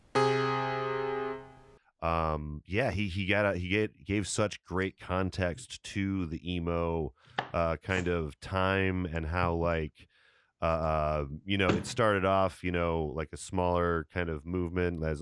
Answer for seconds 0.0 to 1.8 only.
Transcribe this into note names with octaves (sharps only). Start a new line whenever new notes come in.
C3 G#4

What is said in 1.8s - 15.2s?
um yeah he he got a, he gave, gave such great context to the emo uh kind of time and how like uh you know it started off you know like a smaller kind of movement as